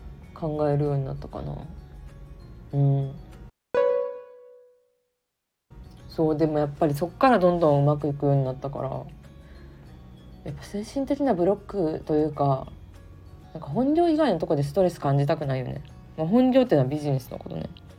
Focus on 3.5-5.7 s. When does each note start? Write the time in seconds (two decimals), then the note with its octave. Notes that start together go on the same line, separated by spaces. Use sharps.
3.75 B4 C#5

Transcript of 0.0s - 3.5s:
考えるようになったかな。うん。